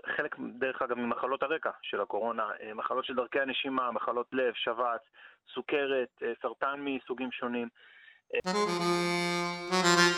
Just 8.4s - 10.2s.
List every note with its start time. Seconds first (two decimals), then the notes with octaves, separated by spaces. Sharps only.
8.46 F#3
8.53 G#3
8.66 F3
8.80 F3
9.70 F#3
9.83 F3
9.96 F3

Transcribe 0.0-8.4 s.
חלק דרך אגב ממחלות הרקע של הקורונה, מחלות של דרכי הנשימה, מחלות לב, שבץ, סוכרת, סרטן מסוגים שונים